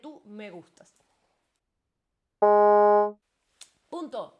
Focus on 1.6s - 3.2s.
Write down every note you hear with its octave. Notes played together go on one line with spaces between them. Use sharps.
G#3